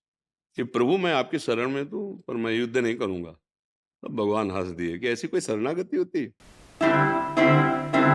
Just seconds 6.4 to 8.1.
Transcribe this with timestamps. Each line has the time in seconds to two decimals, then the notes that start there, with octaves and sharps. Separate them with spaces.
6.81 D3 G3 C4 E4
7.37 D3 G3 C4 E4
7.93 D3 G3 C4 E4